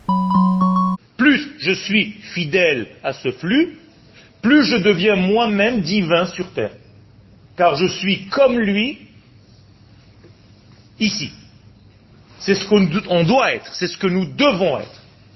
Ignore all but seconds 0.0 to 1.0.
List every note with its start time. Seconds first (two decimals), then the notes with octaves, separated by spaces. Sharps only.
0.08 F#3 B5
0.30 B5
0.34 F#3 C6
0.61 F#3 C#6
0.76 C#6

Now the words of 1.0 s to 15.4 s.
Plus je suis fidèle à ce flux, plus je deviens moi-même divin sur terre. Car je suis comme lui ici. C'est ce qu'on doit être, c'est ce que nous devons être.